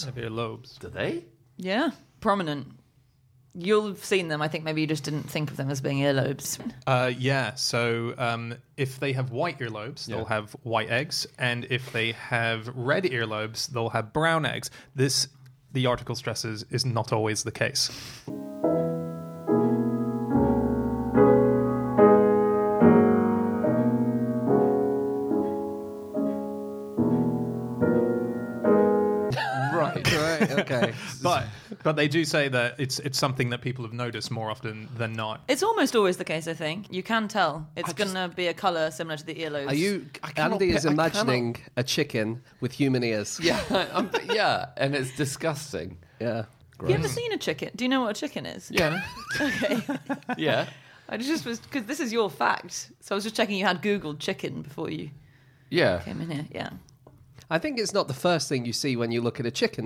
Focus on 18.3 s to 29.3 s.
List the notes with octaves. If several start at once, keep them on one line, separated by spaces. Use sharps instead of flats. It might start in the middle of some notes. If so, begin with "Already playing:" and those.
Already playing: C#3 G#3 D#4
E3 B3 E4 B4 E5
B2 A#3 E4 G#4
C#2 B2 A#3 C#4
B2 G#3 C#4 G#4 B4
G#3 B3 D#4 G#4
G#2 F#3 A#3 D#4
B2 A#3 D#4
C#3 G#3 B3 F#4
G#3 C#4 E4
G#3 C#4 G#4 D#5
E2 B2 A#3 E4
A#2 F#3 B3 D#4 A#4
G#3 B3 D#4 A#4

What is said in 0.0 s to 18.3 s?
They have earlobes. Do they? Yeah, prominent. You'll have seen them. I think maybe you just didn't think of them as being earlobes. Uh, yeah. So um, if they have white earlobes, they'll have white eggs, and if they have red earlobes, they'll have brown eggs. This, the article stresses, is not always the case.